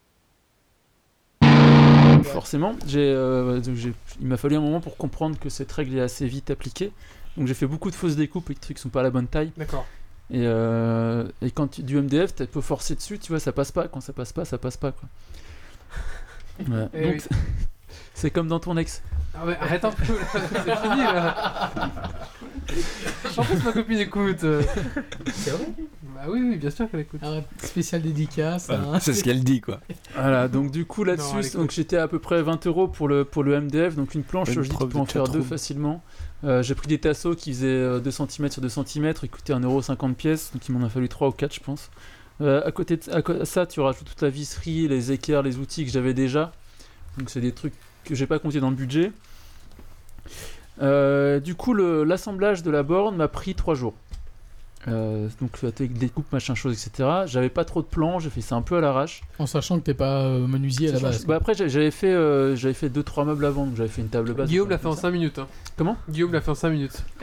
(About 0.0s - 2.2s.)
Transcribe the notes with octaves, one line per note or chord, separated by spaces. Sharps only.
D3 A#3